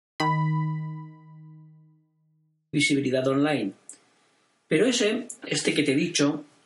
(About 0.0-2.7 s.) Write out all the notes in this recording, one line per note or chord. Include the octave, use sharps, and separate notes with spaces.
D#3 B5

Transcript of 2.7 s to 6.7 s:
visibilidad online. Pero ese, este que te he dicho,